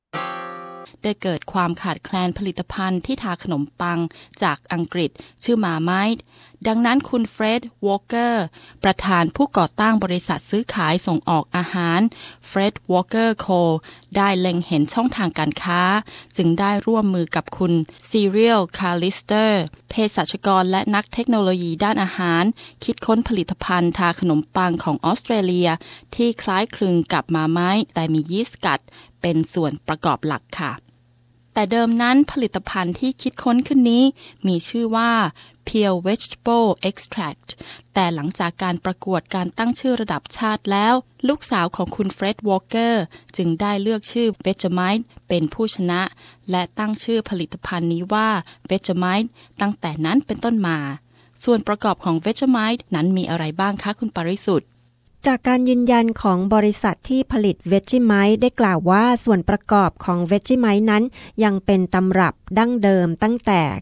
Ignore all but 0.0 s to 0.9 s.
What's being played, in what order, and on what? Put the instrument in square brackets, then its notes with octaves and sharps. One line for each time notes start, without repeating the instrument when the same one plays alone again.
[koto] F3 C4 G4 C#5 G5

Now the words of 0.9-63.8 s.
ได้เกิดความขาดแคลนผลิตภัณฑ์ที่ทาขนมปังจากอังกฤษชื่อมาไม้ ดังนั้นคุณ Fred Walker ประธานผู้ก่อตั้งบริษัทซื้อขายส่งออกอาหาร Fred Walker & Co ได้เล็งเห็นช่องทางการค้าจึงได้ร่วมมือกับคุณ Cyril Callister เภสัชกรและนักเทคโนโลยีด้านอาหาร คิดค้นผลิตภัณฑ์ทาขนมปังของออสเตรเลียที่คล้ายคลึงกับมาไม้แต่มียีสต์กัดเป็นส่วนประกอบหลักค่ะแต่เดิมนั้นผลิตภัณฑ์ที่คิดค้นขึ้นนี้มีชื่อว่า Pure Vegetable Extract แต่หลังจากการประกวดการตั้งชื่อระดับชาติแล้วลูกสาวของคุณเฟร็ดวอลเกอร์ จึงได้เลือกชื่อ Vegemite เป็นผู้ชนะ และตั้งชื่อผลิตภัณฑ์นี้ว่า Vegemite ตั้งแต่นั้นเป็นต้นมา ส่วนประกอบของ Vegemite นั้นมีอะไรบ้างคะคุณปริสุทธิ์ จากการยืนยันของบริษัทที่ผลิตเวจิไมต์ได้กล่าวว่าส่วนประกอบของเวจิไมต์นั้นยังเป็นตำรับดั้งเดิมตั้งแต่